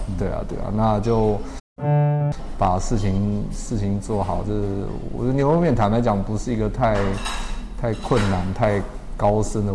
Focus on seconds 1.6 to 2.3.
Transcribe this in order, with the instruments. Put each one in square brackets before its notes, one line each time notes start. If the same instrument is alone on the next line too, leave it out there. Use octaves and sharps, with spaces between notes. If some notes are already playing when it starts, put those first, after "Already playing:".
[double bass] D3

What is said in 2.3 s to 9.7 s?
把事情事情做好，就是我的牛肉面坦白讲不是一个太。太困难、太高深了。